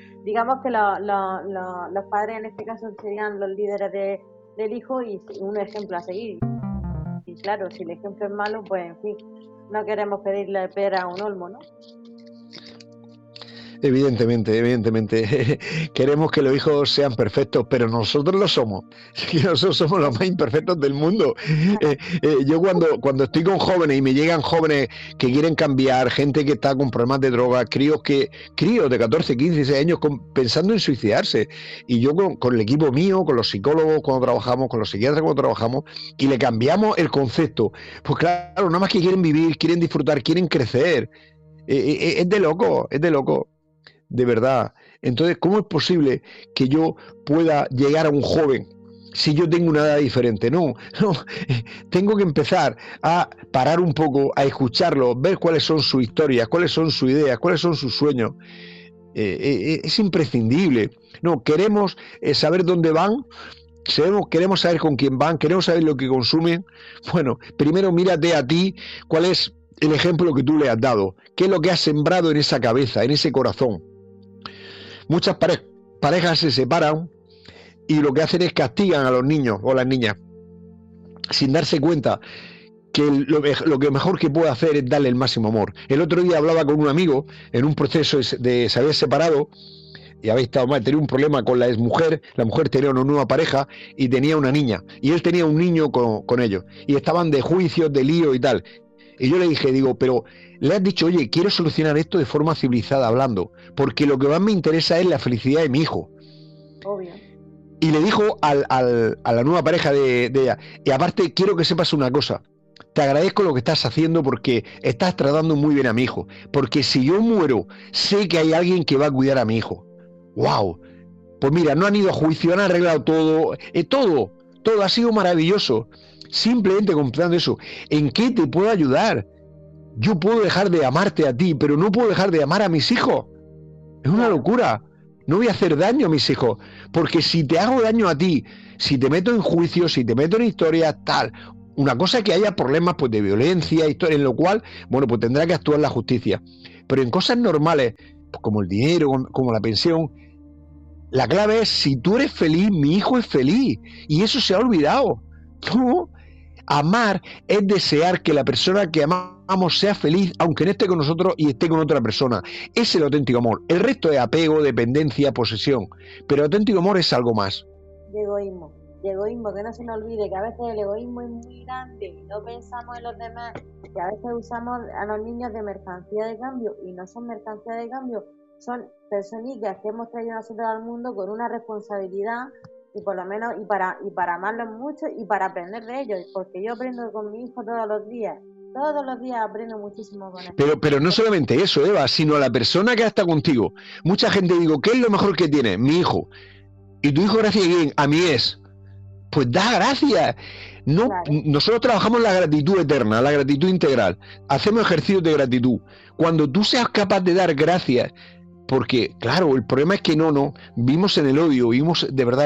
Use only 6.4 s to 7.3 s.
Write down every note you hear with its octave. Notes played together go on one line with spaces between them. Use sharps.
C3 A#3
C3 G3
C#2
F3
C3 D#3
C3 F3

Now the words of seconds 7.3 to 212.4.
Y claro, si el ejemplo es malo, pues en fin, no queremos pedirle pera a un olmo, ¿no? Evidentemente, evidentemente. Queremos que los hijos sean perfectos, pero nosotros lo somos. Nosotros somos los más imperfectos del mundo. Eh, eh, yo cuando, cuando estoy con jóvenes y me llegan jóvenes que quieren cambiar, gente que está con problemas de droga, críos que críos de 14, 15, 16 años pensando en suicidarse. Y yo con, con el equipo mío, con los psicólogos cuando trabajamos, con los psiquiatras cuando trabajamos, y le cambiamos el concepto. Pues claro, nada más que quieren vivir, quieren disfrutar, quieren crecer. Eh, es de loco, es de loco de verdad. Entonces, ¿cómo es posible que yo pueda llegar a un joven si yo tengo una edad diferente? No, no, tengo que empezar a parar un poco, a escucharlo, ver cuáles son sus historias, cuáles son sus ideas, cuáles son sus sueños. Eh, eh, es imprescindible. No, queremos eh, saber dónde van, queremos, queremos saber con quién van, queremos saber lo que consumen. Bueno, primero mírate a ti cuál es el ejemplo que tú le has dado, qué es lo que has sembrado en esa cabeza, en ese corazón. Muchas parejas se separan y lo que hacen es castigan a los niños o las niñas sin darse cuenta que lo, que mejor que puede hacer es darle el máximo amor. El otro día hablaba con un amigo en un proceso de se separado y había estado mal, tenía un problema con la exmujer, la mujer tenía una nueva pareja y tenía una niña, y él tenía un niño con, con ellos, y estaban de juicios, de lío y tal. Y yo le dije, digo, pero le has dicho, oye, quiero solucionar esto de forma civilizada hablando, porque lo que más me interesa es la felicidad de mi hijo. Obvio. Y le dijo al, al, a la nueva pareja de, ella, y aparte quiero que sepas una cosa, te agradezco lo que estás haciendo porque estás tratando muy bien a mi hijo, porque si yo muero, sé que hay alguien que va a cuidar a mi hijo. ¡Wow! Pues mira, no han ido a juicio, han arreglado todo, eh, todo, todo ha sido maravilloso. Simplemente comprando eso. ¿En qué te puedo ayudar? Yo puedo dejar de amarte a ti, pero no puedo dejar de amar a mis hijos. Es una locura. No voy a hacer daño a mis hijos. Porque si te hago daño a ti, si te meto en juicio, si te meto en historias, tal. Una cosa que haya problemas pues, de violencia, en lo cual, bueno, pues tendrá que actuar la justicia. Pero en cosas normales, pues, como el dinero, como la pensión, la clave es si tú eres feliz, mi hijo es feliz. Y eso se ha olvidado. Amar es desear que la persona que amamos sea feliz, aunque no esté con nosotros y esté con otra persona. Es el auténtico amor. El resto es apego, dependencia, posesión. Pero auténtico amor es algo más. De egoísmo. Egoísmo, que no se nos olvide que a veces el egoísmo es muy grande y no pensamos en los demás, que a veces usamos a los niños de mercancía de cambio y no son mercancía de cambio, son personitas que hemos traído nosotros al mundo con una responsabilidad y por lo menos y para y para amarlos mucho y para aprender de ellos porque yo aprendo con mi hijo todos los días todos los días aprendo muchísimo con él. Pero pero no solamente eso Eva sino a la persona que está contigo. Mucha gente digo qué es lo mejor que tiene mi hijo. Y tu hijo gracias a quién a mí es. Pues da gracias no, nosotros trabajamos la gratitud eterna, la gratitud integral. Hacemos ejercicios de gratitud. Cuando tú seas capaz de dar gracias porque, claro, el problema es que no, no, vimos en el odio, vimos de verdad